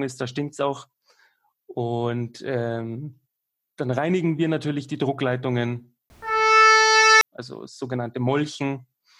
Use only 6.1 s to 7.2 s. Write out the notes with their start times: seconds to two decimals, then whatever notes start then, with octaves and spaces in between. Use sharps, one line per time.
6.25 A4